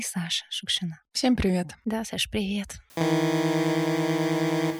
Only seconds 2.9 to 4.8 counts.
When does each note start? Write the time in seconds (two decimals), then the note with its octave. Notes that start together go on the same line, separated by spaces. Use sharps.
2.97 D#3 E3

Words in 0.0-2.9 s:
и Саша Шукшина. Всем привет. Да, Саш, привет.